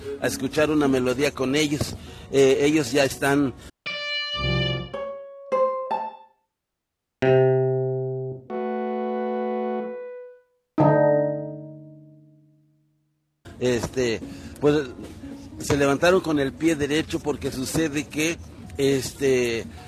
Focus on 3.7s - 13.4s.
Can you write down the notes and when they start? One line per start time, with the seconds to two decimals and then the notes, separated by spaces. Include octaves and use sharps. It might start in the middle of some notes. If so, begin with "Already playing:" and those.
3.87 D5
4.37 C2 B2 F3
4.94 C#5
5.52 C5
5.91 A5
7.22 C3
8.50 A3 F#4 B4
10.78 D3 D#4